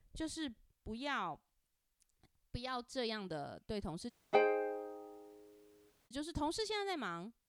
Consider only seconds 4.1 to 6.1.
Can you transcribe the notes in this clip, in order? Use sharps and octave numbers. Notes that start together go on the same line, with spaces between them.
D#4 G#4 C5 G5